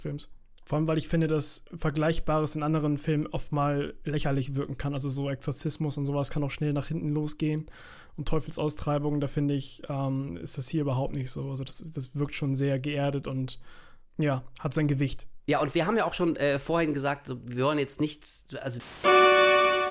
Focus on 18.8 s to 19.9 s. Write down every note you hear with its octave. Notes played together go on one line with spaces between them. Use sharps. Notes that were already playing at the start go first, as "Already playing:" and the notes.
F#4 D5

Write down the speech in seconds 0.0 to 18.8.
Films. Vor allem, weil ich finde, dass Vergleichbares in anderen Filmen oft mal lächerlich wirken kann. Also so Exorzismus und sowas kann auch schnell nach hinten losgehen. Und Teufelsaustreibung, da finde ich, ähm, ist das hier überhaupt nicht so. Also das, das wirkt schon sehr geerdet und ja, hat sein Gewicht. Ja, und wir haben ja auch schon äh, vorhin gesagt, wir wollen jetzt nicht, also